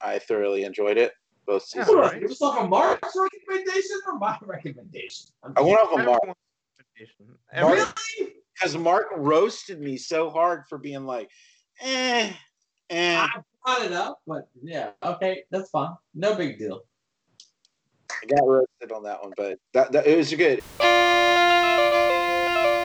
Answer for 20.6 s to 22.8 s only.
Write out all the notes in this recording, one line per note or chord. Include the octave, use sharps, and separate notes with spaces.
F4 D5
F5
F5
E5
D5
F4 D5
C5
F5
E5
D5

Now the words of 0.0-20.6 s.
I thoroughly enjoyed it. Both Yeah, seasons. Hold on, right. it was off a Mark's recommendation or my recommendation? I'm I went off of Mark Everyone's recommendation. Mark- really? because Mark roasted me so hard for being like, eh, eh. I brought it up, but yeah, okay, that's fine. No big deal. I got roasted on that one, but that, that it was good.